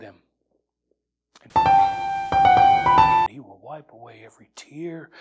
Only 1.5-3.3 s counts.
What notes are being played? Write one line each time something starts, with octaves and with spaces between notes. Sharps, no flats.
A5
G5
G5
F#5
G5
B5
A5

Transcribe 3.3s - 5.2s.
he will wipe away every tear